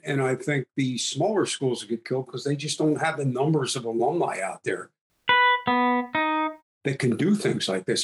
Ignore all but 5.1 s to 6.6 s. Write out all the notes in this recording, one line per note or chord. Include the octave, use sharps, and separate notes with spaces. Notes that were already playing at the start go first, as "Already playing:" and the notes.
B4
B3
D#4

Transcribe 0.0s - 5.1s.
And I think the smaller schools get killed because they just don't have the numbers of alumni out there